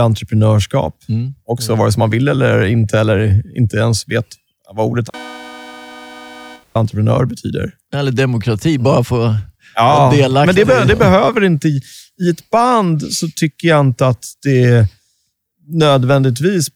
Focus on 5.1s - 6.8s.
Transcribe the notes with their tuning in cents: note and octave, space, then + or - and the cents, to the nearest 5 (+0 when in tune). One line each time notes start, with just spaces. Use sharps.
B3 -5 D#4 -25 F#5 +45